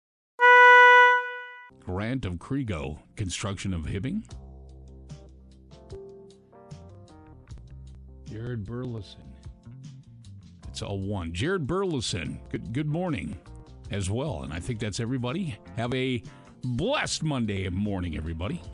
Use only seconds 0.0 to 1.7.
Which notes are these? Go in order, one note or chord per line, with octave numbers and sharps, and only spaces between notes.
B4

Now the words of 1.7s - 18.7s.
Grant of Kriego, Construction of Hibbing. Jared Burleson. It's all one. Jared Burleson, good, good morning as well. And I think that's everybody. Have a blessed Monday morning, everybody.